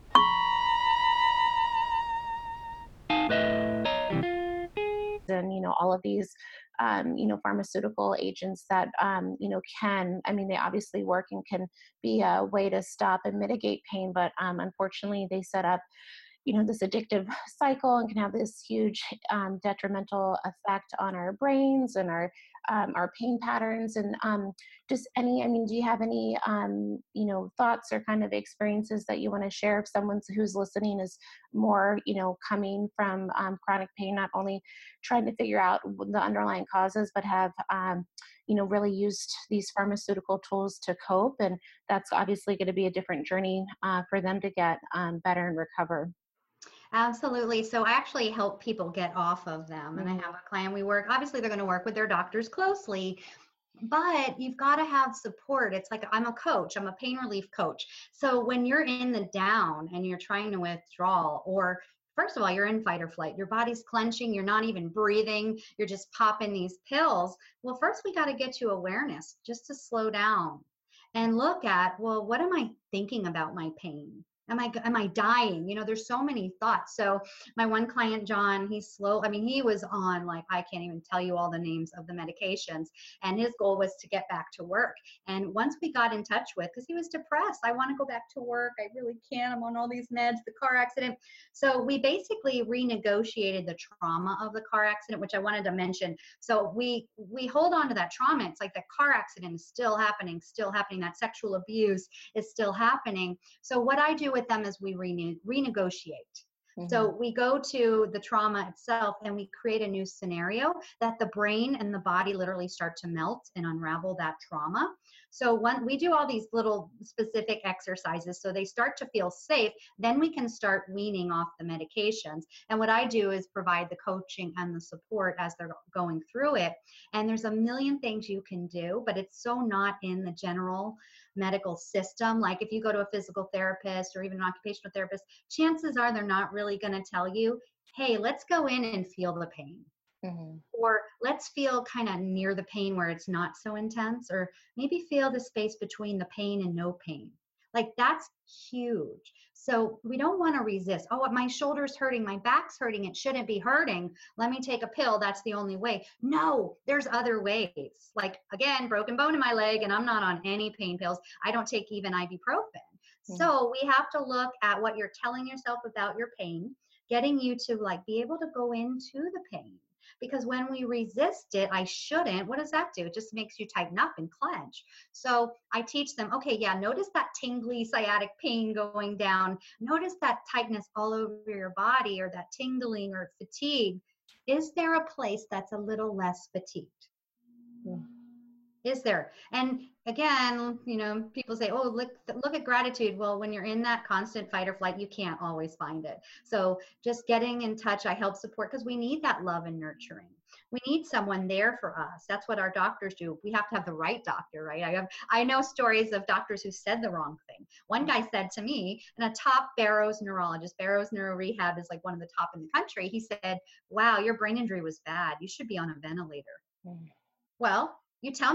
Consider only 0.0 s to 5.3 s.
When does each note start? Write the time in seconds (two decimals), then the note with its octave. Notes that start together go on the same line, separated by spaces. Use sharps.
0.15 A#5 B5 C#6
3.10 D#4 F5 G#5 A5
3.29 A2 B4 D#5 E5
3.85 C#5 D#5 A#5
4.10 C3 E3 G3
4.23 F4
4.77 G#4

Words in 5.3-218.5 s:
and you know all of these um, you know pharmaceutical agents that um, you know can i mean they obviously work and can be a way to stop and mitigate pain but um, unfortunately they set up you know this addictive cycle and can have this huge um, detrimental effect on our brains and our um, our pain patterns. And um, just any i mean do you have any um, you know thoughts or kind of experiences that you want to share if someone who's listening is more you know coming from um, chronic pain not only trying to figure out the underlying causes but have um, you know really used these pharmaceutical tools to cope? And that's obviously going to be a different journey uh, for them to get better and recover Absolutely. So I actually help people get off of them. And I mm-hmm. have a client we work, obviously, they're going to work with their doctors closely, but you've got to have support. It's like I'm a coach, I'm a pain relief coach. So when you're in the down and you're trying to withdraw, or first of all, you're in fight or flight, your body's clenching, you're not even breathing, you're just popping these pills. Well, first, we got to get you awareness just to slow down and look at, well, what am I thinking about my pain? Am i am i dying? You know there's so many thoughts. So my one client john he's slow i mean he was on like i can't even tell you all the names of the medications and his goal was to get back to work. And once we got in touch with because he was depressed i want to go back to work i really can't i'm on all these meds the car accident. So we basically renegotiated the trauma of the car accident which i wanted to mention. So we we hold on to that trauma. It's like the car accident is still happening still happening that sexual abuse is still happening. So what i do with them as we rene- renegotiate. Mm-hmm. So we go to the trauma itself and we create a new scenario that the brain and the body literally start to melt and unravel that trauma. So when we do all these little specific exercises so they start to feel safe, then we can start weaning off the medications. And what I do is provide the coaching and the support as they're going through it. And there's a million things you can do, but it's so not in the general medical system. Like if you go to a physical therapist or even an occupational therapist, chances are they're not really going to tell you, hey, let's go in and feel the pain. Mm-hmm. Or let's feel kind of near the pain where it's not so intense, or maybe feel the space between the pain and no pain. Like that's huge. So we don't want to resist. Oh, my shoulder's hurting, my back's hurting, it shouldn't be hurting. Let me take a pill. That's the only way. No, there's other ways. Like again, broken bone in my leg, and I'm not on any pain pills. I don't take even ibuprofen. Mm-hmm. So we have to look at what you're telling yourself about your pain, getting you to like be able to go into the pain because when we resist it, I shouldn't, what does that do? It just makes you tighten up and clench. So I teach them, okay, yeah, notice that tingly sciatic pain going down. Notice that tightness all over your body or that tingling or fatigue. Is there a place that's a little less fatigued? Is there? And again, you know, people say, "Oh, look look at gratitude." Well, when you're in that constant fight or flight, you can't always find it. So, just getting in touch, I help support because we need that love and nurturing. We need someone there for us. That's what our doctors do. We have to have the right doctor, right? I have I know stories of doctors who said the wrong thing. One guy said to me, and a top Barrows neurologist, Barrows Neuro Rehab is like one of the top in the country. He said, "Wow, your brain injury was bad. You should be on a ventilator." Mm. Well, you tell